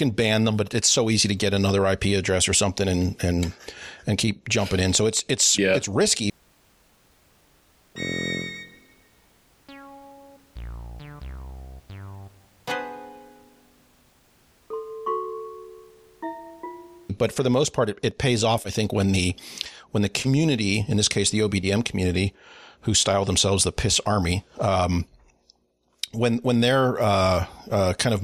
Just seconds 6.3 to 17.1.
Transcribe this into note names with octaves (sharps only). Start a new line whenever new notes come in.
F1 A#6 C#7
C#4
A#1
D3
C2
G2
B3 D4 F#4 G#4 B4 C5
A4 C6
F#4 A4 C6 C#6
E4 E5
F4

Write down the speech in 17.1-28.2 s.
but for the most part it, it pays off I think when the when the community in this case the OBDM community who style themselves the piss army um when when they're uh, uh, kind of